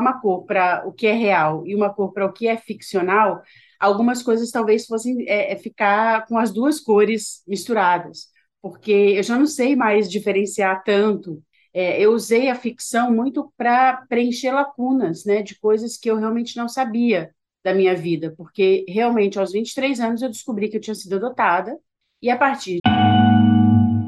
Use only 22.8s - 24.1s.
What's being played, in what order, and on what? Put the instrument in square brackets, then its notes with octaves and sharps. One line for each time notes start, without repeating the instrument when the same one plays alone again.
[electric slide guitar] G#2 A#3 F#5